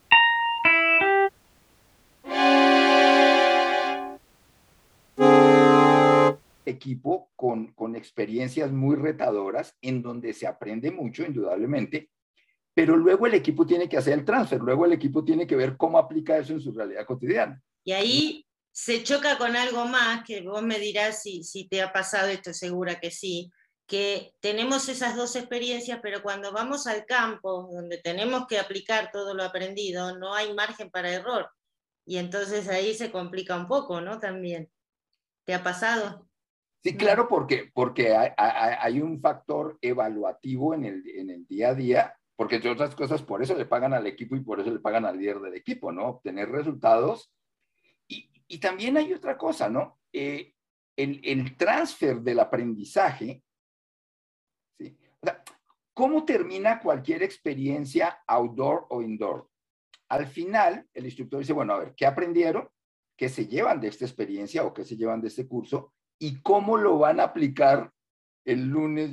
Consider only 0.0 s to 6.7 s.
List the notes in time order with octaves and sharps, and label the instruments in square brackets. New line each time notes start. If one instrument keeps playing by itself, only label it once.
[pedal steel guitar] A#5
E4
G4
[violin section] C#4 F4 G4 D5 F#5 G#5
[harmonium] D3 C4 G#4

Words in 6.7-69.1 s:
equipo con, con experiencias muy retadoras en donde se aprende mucho, indudablemente, pero luego el equipo tiene que hacer el transfer, luego el equipo tiene que ver cómo aplica eso en su realidad cotidiana. Y ahí se choca con algo más, que vos me dirás si, si te ha pasado, esto segura que sí, que tenemos esas dos experiencias, pero cuando vamos al campo, donde tenemos que aplicar todo lo aprendido, no hay margen para error. Y entonces ahí se complica un poco, ¿no? También. ¿Te ha pasado? Sí, claro, porque, porque hay, un factor evaluativo en el, en el día a día, porque entre otras cosas, por eso le pagan al equipo y por eso le pagan al líder del equipo, ¿no? Obtener resultados. Y, también hay otra cosa, ¿no? Eh, el, el transfer del aprendizaje ¿Cómo termina cualquier experiencia outdoor o indoor? Al final, el instructor dice, bueno, a ver, ¿qué aprendieron? ¿Qué se llevan de esta experiencia o qué se llevan de este curso? ¿Y cómo lo van a aplicar el lunes